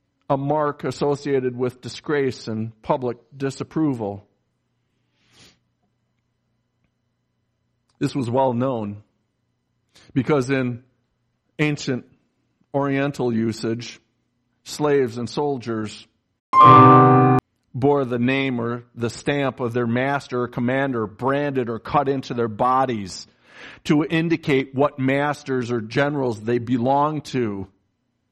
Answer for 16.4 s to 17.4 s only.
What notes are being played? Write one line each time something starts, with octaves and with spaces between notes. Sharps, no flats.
C6
C3 D#3 B3 D4 D6